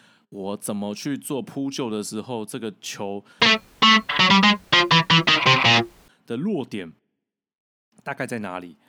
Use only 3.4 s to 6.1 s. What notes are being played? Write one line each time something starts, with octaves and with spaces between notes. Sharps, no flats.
A#3
A3
A3
F#3
G3
G#3
F3
E3
E3
D#3
C3
A#2